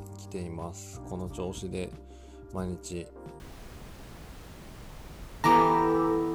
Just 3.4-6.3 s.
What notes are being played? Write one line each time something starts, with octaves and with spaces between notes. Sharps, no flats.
E3 B3 G4 A4 A#5 D6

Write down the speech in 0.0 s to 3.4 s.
来ています。この調子で毎日